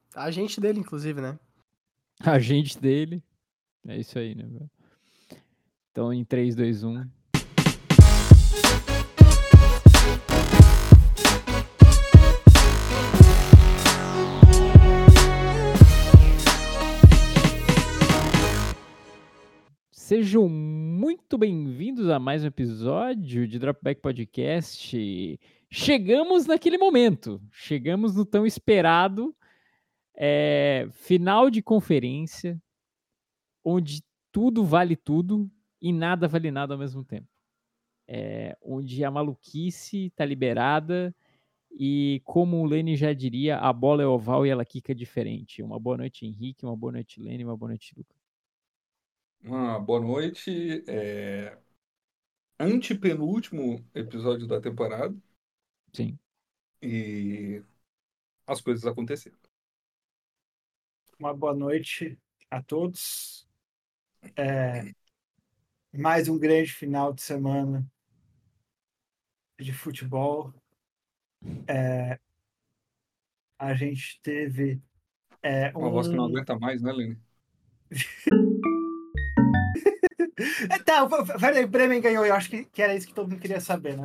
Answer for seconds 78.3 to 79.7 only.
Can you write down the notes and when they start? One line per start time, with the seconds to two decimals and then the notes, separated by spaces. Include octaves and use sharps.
78.31 G3 A3 A#3 C4 G#4 A4
78.64 E4 D6
79.15 C#2 A#6
79.37 C3 G#3 A#3 C#4 A#5
79.53 F#2 F#5 A6